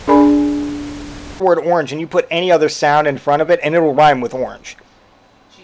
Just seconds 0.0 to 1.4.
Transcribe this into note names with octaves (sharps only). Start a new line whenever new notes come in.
D4 G#4 A#4 D5 G#5 B5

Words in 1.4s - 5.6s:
word orange and you put any other sound in front of it, and it'll rhyme with orange.